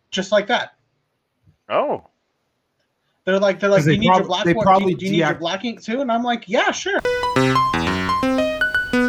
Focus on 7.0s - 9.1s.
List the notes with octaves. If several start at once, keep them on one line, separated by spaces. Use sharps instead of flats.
B4
B5
C3
C6
E2
F#2
C6
C4
D#5
F#6
F#6
B3